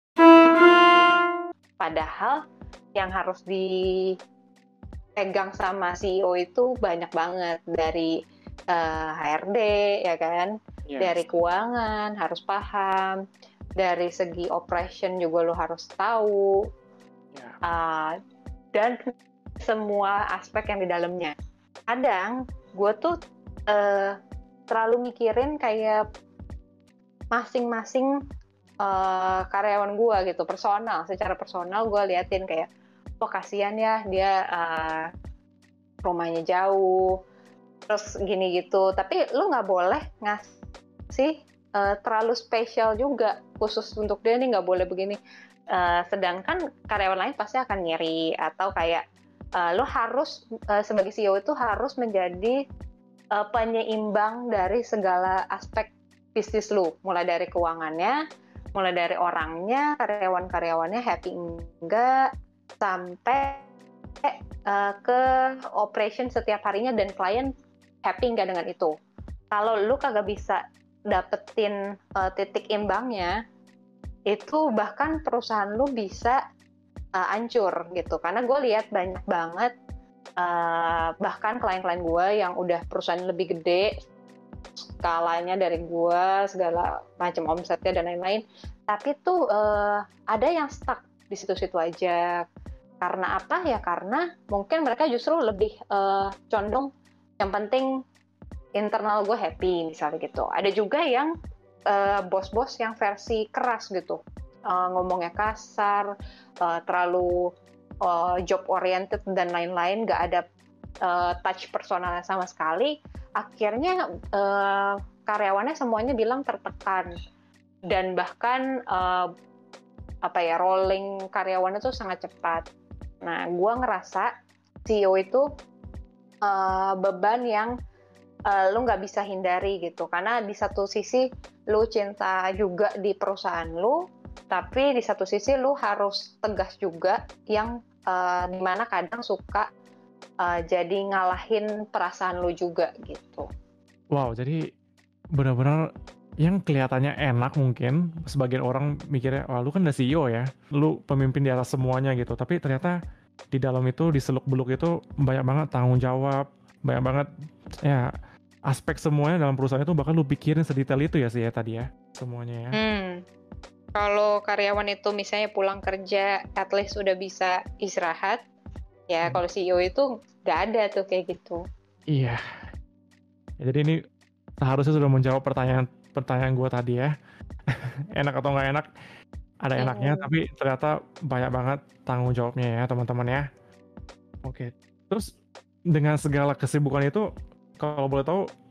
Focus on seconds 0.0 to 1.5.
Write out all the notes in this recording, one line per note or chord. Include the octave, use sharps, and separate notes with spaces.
E4
F4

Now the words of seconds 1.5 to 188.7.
Padahal yang harus dipegang sama CEO itu banyak banget dari uh, eh, HRD ya kan yes. dari keuangan harus paham dari segi operation juga lo harus tahu yeah. Ya. uh, dan semua aspek yang di dalamnya kadang gue tuh uh, terlalu mikirin kayak masing-masing uh, karyawan gue gitu personal secara personal gue liatin kayak oh kasihan ya dia uh, rumahnya jauh terus gini gitu. Tapi lu nggak boleh ngasih uh, terlalu spesial juga khusus untuk dia nih nggak boleh begini. Uh, sedangkan karyawan lain pasti akan nyeri atau kayak uh, lu harus uh, sebagai CEO itu harus menjadi uh, penyeimbang dari segala aspek bisnis lu. Mulai dari keuangannya mulai dari orangnya karyawan-karyawannya happy enggak sampai ke operation setiap harinya dan klien happy nggak dengan itu? Kalau lu kagak bisa dapetin uh, titik imbangnya itu bahkan perusahaan lu bisa uh, hancur gitu. Karena gue lihat banyak banget uh, bahkan klien-klien gue yang udah perusahaan lebih gede skalanya dari gue segala macam omsetnya dan lain-lain. Tapi tuh uh, ada yang stuck di situ-situ aja. Karena apa? Ya karena mungkin mereka justru lebih uh, condong yang penting internal gue happy misalnya gitu. Ada juga yang uh, bos-bos yang versi keras gitu. Uh, ngomongnya kasar uh, terlalu uh, job oriented dan lain-lain gak ada uh, touch personalnya sama sekali. Akhirnya uh, karyawannya semuanya bilang tertekan. Dan bahkan uh, apa ya rolling karyawannya tuh sangat cepat. Nah gue ngerasa CEO itu uh, beban yang uh, lu nggak bisa hindari gitu. Karena di satu sisi lu cinta juga di perusahaan lu tapi di satu sisi lu harus tegas juga yang uh, di mana kadang suka uh, jadi ngalahin perasaan lu juga gitu. Wow jadi benar-benar yang kelihatannya enak mungkin sebagian orang mikirnya wah lu kan udah CEO ya lu pemimpin di atas semuanya gitu. Tapi ternyata di dalam itu di seluk beluk itu banyak banget tanggung jawab banyak banget ya aspek semuanya dalam perusahaan itu bahkan lu pikirin sedetail itu ya sih ya tadi ya semuanya ya. Hmm. kalau karyawan itu misalnya pulang kerja, at least udah bisa istirahat. Ya, hmm. kalau CEO itu nggak ada tuh kayak gitu. Iya. Ya, jadi ini seharusnya sudah menjawab pertanyaan pertanyaan gue tadi ya. enak atau nggak enak? Ada hmm. enaknya, tapi ternyata banyak banget tanggung jawabnya ya teman-teman ya. Oke. Terus dengan segala kesibukan itu, kalau boleh tahu,